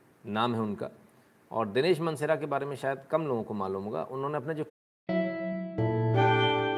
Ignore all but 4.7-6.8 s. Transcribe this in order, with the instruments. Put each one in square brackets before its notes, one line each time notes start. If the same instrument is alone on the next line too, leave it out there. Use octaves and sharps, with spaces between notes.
[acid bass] F#3 [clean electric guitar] E4 E5
[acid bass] A#2 [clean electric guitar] E4 [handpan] A4
[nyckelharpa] D4 G5 [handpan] G4 A4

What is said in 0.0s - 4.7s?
नाम है उनका। और दिनेश मनसेरा के बारे में शायद कम लोगों को मालूम होगा। उन्होंने अपना जो